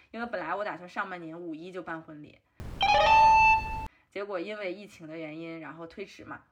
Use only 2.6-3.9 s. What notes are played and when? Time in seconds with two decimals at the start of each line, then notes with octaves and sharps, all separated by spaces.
2.83 G5
2.88 G#5
2.94 D5
3.00 D#5
3.06 A5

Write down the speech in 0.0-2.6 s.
因为本来我打算上半年五一就办婚礼，